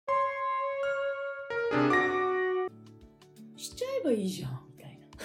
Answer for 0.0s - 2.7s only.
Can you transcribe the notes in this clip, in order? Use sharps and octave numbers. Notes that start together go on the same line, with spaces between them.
C#5 C6
F6
A#4
C3 D4 G#4
F#4 D6 A#6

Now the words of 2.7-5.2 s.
しちゃえばいいじゃんみたいな。